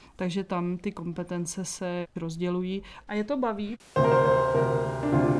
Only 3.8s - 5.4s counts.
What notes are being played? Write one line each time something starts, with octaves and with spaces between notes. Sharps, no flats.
D2 C3 C5
A#4
C5
C5
D2 C3 A#4
D4
D2 C3 F4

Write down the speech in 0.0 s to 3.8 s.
Takže tam ty kompetence se rozdělují a je to baví.